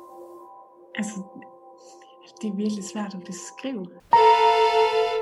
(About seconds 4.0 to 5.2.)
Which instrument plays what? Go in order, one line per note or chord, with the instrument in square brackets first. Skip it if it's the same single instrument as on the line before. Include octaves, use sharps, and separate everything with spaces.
[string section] A4 B4 F5 [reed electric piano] A#5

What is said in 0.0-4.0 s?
Altså, det er virkelig svært at beskrive.